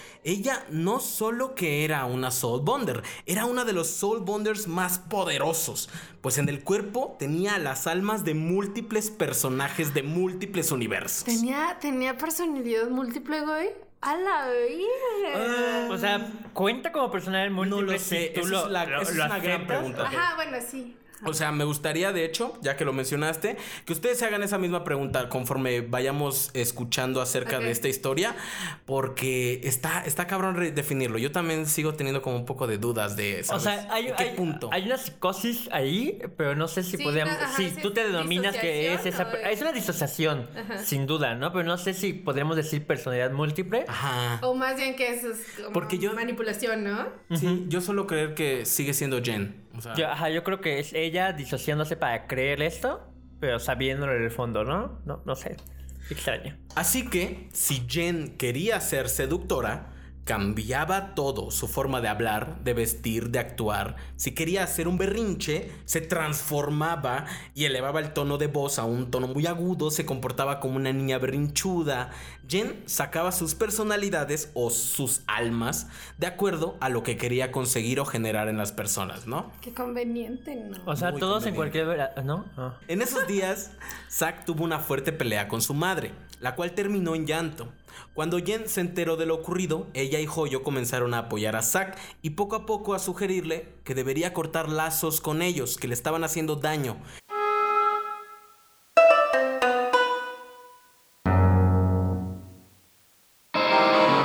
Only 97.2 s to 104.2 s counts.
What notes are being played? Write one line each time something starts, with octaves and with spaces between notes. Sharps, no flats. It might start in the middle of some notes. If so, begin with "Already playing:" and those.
G#4 E6
E5
D5
C4
B3
B4
A#1 F#2
D#4 E4 C5
G4 A#4 C6
D#5 B5 C#6
C#3 A#3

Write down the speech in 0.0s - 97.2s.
Ella no solo que era una Soul Bonder, era una de los Soul Bonders más poderosos, pues en el cuerpo tenía las almas de múltiples personajes de múltiples universos. Tenía, tenía personalidad múltiple, güey. A la vida. O sea, ¿cuenta como personal múltiple? No lo sé, si tú esa lo- es la- lo- esa es lo una gran aceptas? pregunta. Ajá, bueno, sí. O sea, me gustaría, de hecho, ya que lo mencionaste, que ustedes se hagan esa misma pregunta conforme vayamos escuchando acerca de esta historia, porque está, está cabrón re- definirlo. Yo también sigo teniendo como un poco de dudas de, O ¿sabes? sea, hay, ¿En qué hay- punto? hay una psicosis ahí, pero no sé si Sí, podemos. no, si sí tú te denominas que es esa. o es- Es una disociación, sin duda, ¿no? Pero no sé si podríamos decir personalidad múltiple. Ajá. O más bien que eso es como Porque yo- manipulación, ¿no? Sí, yo solo creer que sigue siendo Jen. O sea, Yo, ajá, yo creo que es ella disociándose para creer esto, pero sabiéndolo en el fondo, ¿no? No, no sé. Extraño. Así que, si Jen quería ser seductora, cambiaba todo, su forma de hablar, de vestir, de actuar. Si quería hacer un berrinche, se transformaba y elevaba el tono de voz a un tono muy agudo, se comportaba como una niña berrinchuda. Jen sacaba sus personalidades o sus almas de acuerdo a lo que quería conseguir o generar en las personas, ¿no? Qué conveniente, ¿no? O sea, Muy todos en cualquier. vera- ¿No? Ah. En esos días, Zack tuvo una fuerte pelea con su madre, la cual terminó en llanto. Cuando Jen se enteró de lo ocurrido, ella y Hoyo comenzaron a apoyar a Zack y poco a poco a sugerirle que debería cortar lazos con ellos, que le estaban haciendo daño,